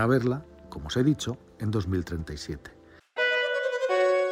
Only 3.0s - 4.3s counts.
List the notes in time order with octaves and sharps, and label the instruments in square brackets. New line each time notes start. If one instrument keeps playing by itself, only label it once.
[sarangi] B4 [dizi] D#5
[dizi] D#5
D5
C#5
C5
B4
C5
[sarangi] F#4 [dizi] C#5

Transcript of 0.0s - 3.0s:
a verla como os he dicho, en 2037.